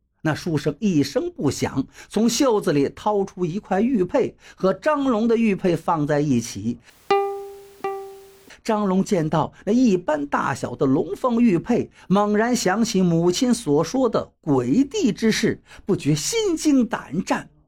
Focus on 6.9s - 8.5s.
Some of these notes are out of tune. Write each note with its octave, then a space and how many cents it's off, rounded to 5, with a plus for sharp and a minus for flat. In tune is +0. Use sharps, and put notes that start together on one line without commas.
G4 +25
G4 -5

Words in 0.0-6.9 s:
那书生一声不响，从袖子里掏出一块玉佩，和张龙的玉佩放在一起。